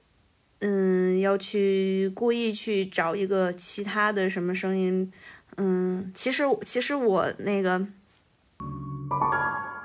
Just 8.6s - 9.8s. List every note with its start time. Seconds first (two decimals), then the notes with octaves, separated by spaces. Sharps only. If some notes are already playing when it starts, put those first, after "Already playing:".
Already playing: D2 C#3 F#3 C#6
9.11 B5 D6
9.21 A5 C#6
9.32 F6 G#6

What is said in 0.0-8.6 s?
嗯，要去故意去找一个其他的什么声音，嗯，其实其实我那个，